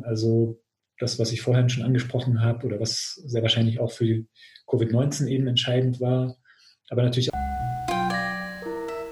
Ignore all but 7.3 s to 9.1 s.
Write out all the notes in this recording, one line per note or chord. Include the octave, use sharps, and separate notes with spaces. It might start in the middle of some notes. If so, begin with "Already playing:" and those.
C#2 F#5
B2 D#4
F#3 F4 G5
D5 G#6 A#6
E4 A#4
E5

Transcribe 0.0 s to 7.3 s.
also das, was ich vorhin schon angesprochen habe oder was sehr wahrscheinlich auch für Covid-19 eben entscheidend war. Aber natürlich